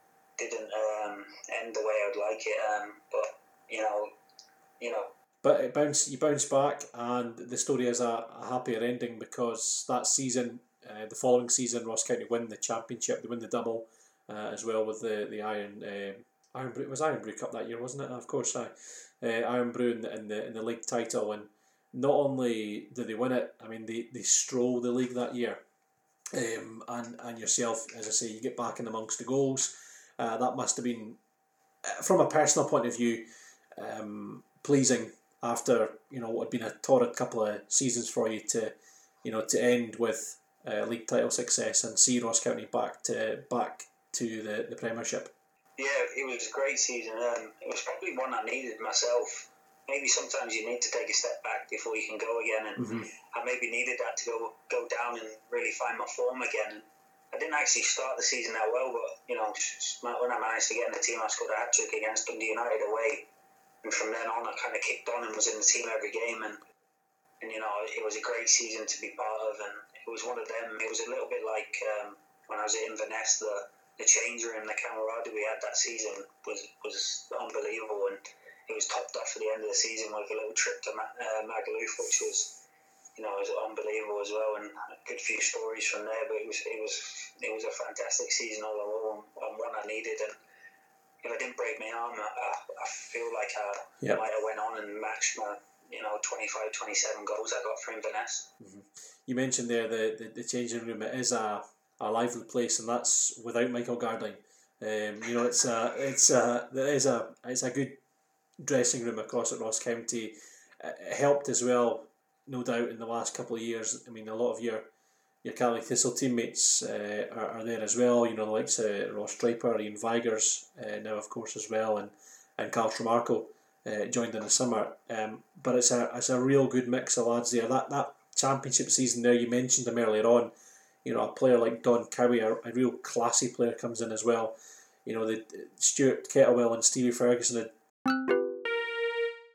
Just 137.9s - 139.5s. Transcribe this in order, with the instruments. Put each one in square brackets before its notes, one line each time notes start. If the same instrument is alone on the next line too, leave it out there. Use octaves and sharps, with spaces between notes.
[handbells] C4 E6 F#6
F4 G4 B4
[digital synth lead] A#4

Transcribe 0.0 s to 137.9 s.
didn't um, end the way I'd like it. Um, but you know, you know. But it bounced, you bounce back, and the story has a, a happier ending because that season, uh, the following season, Ross County win the championship. They win the double uh, as well with the the Iron uh, Irn-Bru. It was Irn-Bru Cup that year, wasn't it? Of course, I uh, Irn-Bru in the, in the in the league title, and not only did they win it, I mean they they stroll the league that year. Um, and and yourself, as I say, you get back in amongst the goals. Uh, that must have been, uh, from a personal point of view, um, pleasing after you know what had been a torrid couple of seasons for you to, you know, to end with uh, league title success and see Ross County back to back to the, the Premiership. Yeah, it was a great season. Um, it was probably one I needed myself. Maybe sometimes you need to take a step back before you can go again, and mm-hmm. I maybe needed that to go go down and really find my form again. I didn't actually start the season that well, but you know, when I managed to get in the team, I scored a hat trick against Dundee United away, and from then on, I kind of kicked on and was in the team every game, and and you know, it was a great season to be part of, and it was one of them. It was a little bit like um, when I was at Inverness, the the change room, the camaraderie we had that season was was unbelievable, and it was topped off at the end of the season with a little trip to uh, Magaluf, which was you know, it was unbelievable as well, and a good few stories from there. But it was it was it was a fantastic season all all, and one I needed. And if I didn't break my arm, I, I feel like I yep. might have went on and matched my you know 25, 27 goals I got for Inverness. Mm-hmm. You mentioned there the, the, the changing room. It is a, a lively place, and that's without Michael Gardyne. Um, you know, it's a it's a there is a it's a good dressing room across at Ross County. It helped as well no doubt in the last couple of years. I mean, a lot of your your Caley Thistle teammates uh, are, are there as well. You know, the likes of Ross Draper, Ian Vigurs uh, now, of course, as well, and and Carl Tremarco uh, joined in the summer. Um, but it's a it's a real good mix of lads there. That that championship season there, you mentioned them earlier on. you know a player like Don Cowie, a, a real classy player, comes in as well. You know, the Stuart Kettlewell and Stevie Ferguson had,